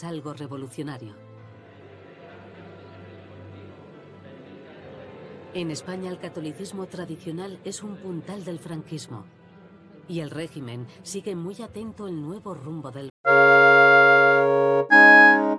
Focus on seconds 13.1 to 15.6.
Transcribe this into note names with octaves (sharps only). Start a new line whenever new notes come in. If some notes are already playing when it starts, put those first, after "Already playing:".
C#3 A#4 C#5 F5
G#3 C#4 D#4 G#5